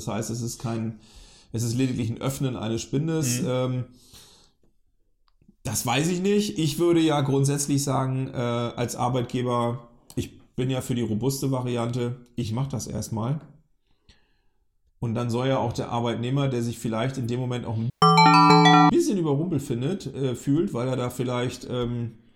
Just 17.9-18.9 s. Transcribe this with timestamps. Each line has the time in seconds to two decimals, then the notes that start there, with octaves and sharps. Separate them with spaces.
18.02 E3 D6
18.17 A5
18.26 D4
18.34 B5
18.50 E3 A5
18.65 F#5
18.73 D4